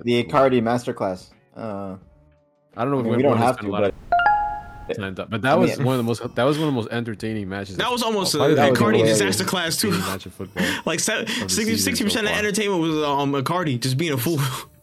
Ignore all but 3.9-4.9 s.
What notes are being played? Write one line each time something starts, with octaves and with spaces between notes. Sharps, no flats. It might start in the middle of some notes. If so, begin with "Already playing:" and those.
F5
F6
G#5